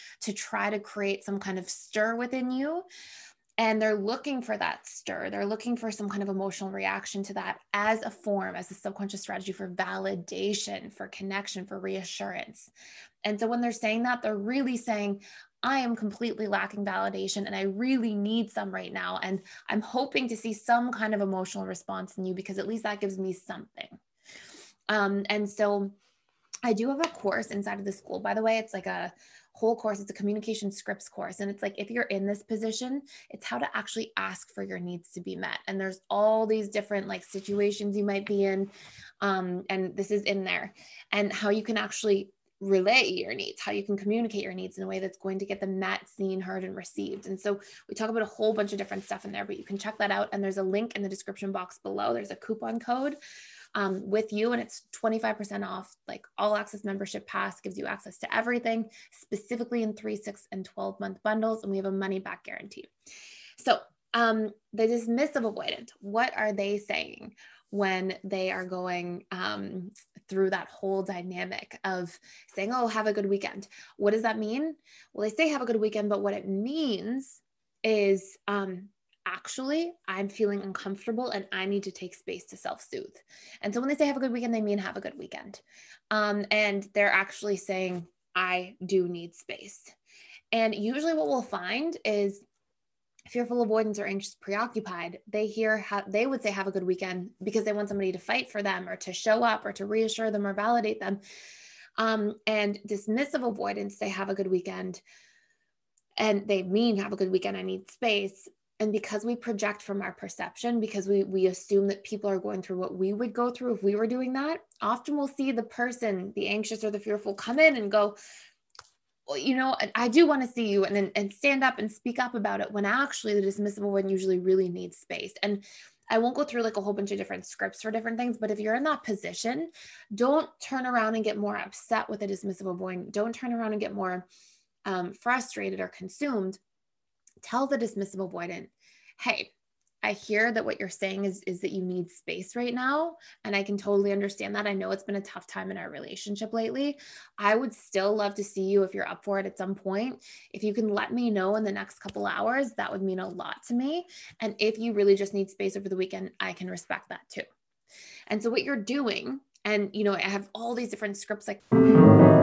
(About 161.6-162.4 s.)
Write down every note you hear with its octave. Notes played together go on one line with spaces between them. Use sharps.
C3 A3
A3
D#3
A2
F#3
E3 D#4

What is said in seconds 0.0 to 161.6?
to try to create some kind of stir within you and they're looking for that stir they're looking for some kind of emotional reaction to that as a form as a subconscious strategy for validation for connection for reassurance and so when they're saying that they're really saying I am completely lacking validation and I really need some right now. And I'm hoping to see some kind of emotional response in you because at least that gives me something. Um, and so I do have a course inside of the school, by the way. It's like a whole course. It's a communication scripts course. And it's like, if you're in this position, it's how to actually ask for your needs to be met. And there's all these different like situations you might be in. Um, and this is in there and how you can actually relay your needs, how you can communicate your needs in a way that's going to get them met, seen, heard, and received. And so we talk about a whole bunch of different stuff in there, but you can check that out. And there's a link in the description box below. There's a coupon code um, with you, and it's 25% off. Like all access membership pass gives you access to everything, specifically in three, six, and 12 month bundles. And we have a money back guarantee. So, um, the dismissive avoidant, what are they saying? when they are going um, through that whole dynamic of saying, Oh, have a good weekend. What does that mean? Well, they say have a good weekend, but what it means is um, actually, I'm feeling uncomfortable and I need to take space to self soothe. And so when they say have a good weekend, they mean have a good weekend. Um, and they're actually saying, I do need space. And usually, what we'll find is fearful avoidants or anxious preoccupied they hear how they would say have a good weekend because they want somebody to fight for them or to show up or to reassure them or validate them um, and dismissive avoidants they have a good weekend and they mean have a good weekend i need space and because we project from our perception because we we assume that people are going through what we would go through if we were doing that often we'll see the person the anxious or the fearful come in and go well, you know i do want to see you and and stand up and speak up about it when actually the dismissive one usually really needs space and I won't go through like a whole bunch of different scripts for different things, but if you're in that position, don't turn around and get more upset with a dismissive avoidant. Don't turn around and get more um, frustrated or consumed, tell the dismissive avoidant, hey, I hear that what you're saying is is that you need space right now and I can totally understand that. I know it's been a tough time in our relationship lately. I would still love to see you if you're up for it at some point. If you can let me know in the next couple hours, that would mean a lot to me. And if you really just need space over the weekend, I can respect that too. And so what you're doing and you know i have all these different scripts like